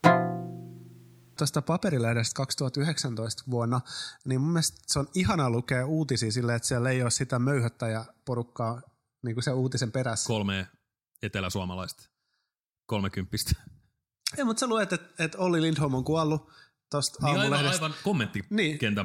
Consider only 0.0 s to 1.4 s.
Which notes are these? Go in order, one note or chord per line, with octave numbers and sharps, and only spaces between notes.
B2 F3 E4 F4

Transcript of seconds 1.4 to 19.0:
tuosta paperilehdestä 2019 vuonna, niin mun mielestä se on ihana lukea uutisia silleen, että siellä ei ole sitä möyhöttäjäporukkaa niin kuin se uutisen perässä. Kolme eteläsuomalaista. Kolmekymppistä. Ei, mutta sä luet, että, että Olli Lindholm on kuollut tuosta Niin aivan, aamulehdestä. aivan kommenttikentän